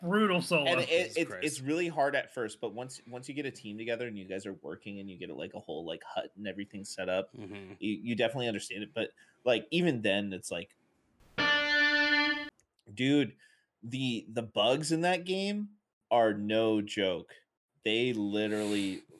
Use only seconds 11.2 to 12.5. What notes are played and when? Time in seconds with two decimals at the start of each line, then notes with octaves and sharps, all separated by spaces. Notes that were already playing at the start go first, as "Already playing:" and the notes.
11.39 D4